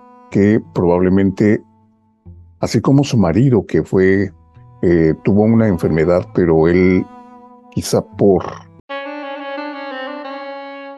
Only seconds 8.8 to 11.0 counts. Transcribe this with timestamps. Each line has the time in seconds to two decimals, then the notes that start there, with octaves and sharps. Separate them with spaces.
8.90 C#4
9.06 D4
9.23 C#4
9.35 D4
9.40 C#4
9.57 D4
9.73 C#4
9.91 C4
10.07 D4
10.24 C#4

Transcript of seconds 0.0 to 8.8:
que probablemente, así como su marido que fue, eh, tuvo una enfermedad, pero él quizá por